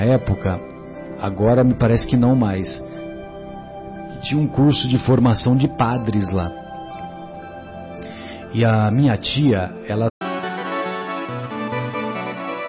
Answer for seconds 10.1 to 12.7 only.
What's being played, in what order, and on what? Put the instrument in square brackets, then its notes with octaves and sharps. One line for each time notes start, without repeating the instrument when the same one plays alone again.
[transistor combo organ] F#3 C#4 E4 G4
F#3 F#4 A4
G4 B4
C#4 E4
A4 C#5
F#3
C#4 E4
B2
A3 D4
B2 B4 D5
A3 D4 B4 D5
F#3 C#5 E5
B4 D5
C#4 E4
B4 D5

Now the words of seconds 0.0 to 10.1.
época, agora me parece que não mais, tinha um curso de formação de padres lá. E a minha tia, ela